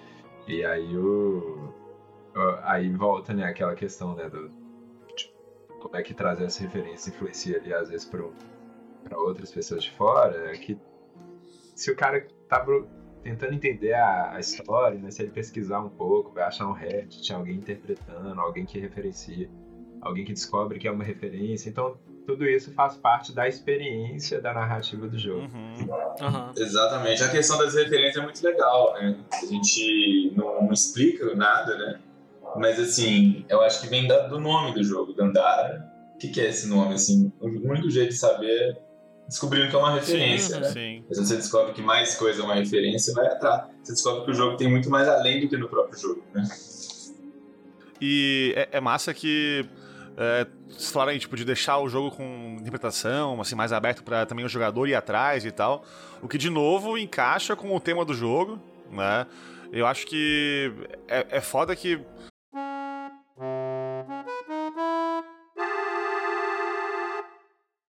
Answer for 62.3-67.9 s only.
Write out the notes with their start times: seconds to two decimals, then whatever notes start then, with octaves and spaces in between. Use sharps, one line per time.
62.54 C#4
63.38 C3
64.08 C#4
64.27 B4
64.48 D#4
64.76 E4
65.58 F4 G4 G#4 A5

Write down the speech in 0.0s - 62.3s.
E aí o, o, aí volta né, aquela questão né, do tipo, como é que trazer essa referência influencia ali às vezes para outras pessoas de fora. É que se o cara tá tentando entender a, a, história, né, se ele pesquisar um pouco, vai achar um Reddit, alguém interpretando, alguém que referencia, alguém que descobre que é uma referência. Então tudo isso faz parte da experiência da narrativa do jogo. Uhum. Uhum. Exatamente. A questão das referências é muito legal, né? A gente não, não, explica nada, né? Mas assim, eu acho que vem do nome do jogo, Dandara. O que, que é esse nome? Assim, o único jeito de saber descobrindo que é uma referência, sim, né? Sim. Mas você descobre que mais coisa é uma referência, vai atrás. Você descobre que o jogo tem muito mais além do que no próprio jogo, né? E é, é massa que é, vocês falaram aí, tipo, de deixar o jogo com interpretação, assim, mais aberto para também o jogador ir atrás e tal. O que, de novo, encaixa com o tema do jogo, né? Eu acho que é, é foda que.